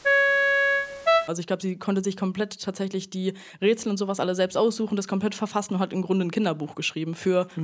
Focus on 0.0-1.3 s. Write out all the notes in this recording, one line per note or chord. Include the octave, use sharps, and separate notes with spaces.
C#5
E5